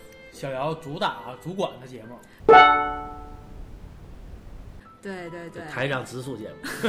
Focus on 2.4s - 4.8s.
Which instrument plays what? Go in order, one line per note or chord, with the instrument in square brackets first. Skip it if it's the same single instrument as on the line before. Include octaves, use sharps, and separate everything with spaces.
[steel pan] A4 F#5